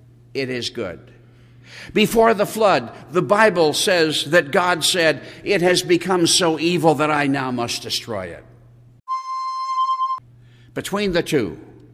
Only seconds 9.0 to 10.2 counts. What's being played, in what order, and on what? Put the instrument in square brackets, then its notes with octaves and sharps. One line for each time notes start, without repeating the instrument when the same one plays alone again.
[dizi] C6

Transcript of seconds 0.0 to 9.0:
It is good. Before the flood, the Bible says that God said, It has become so evil that I now must destroy it.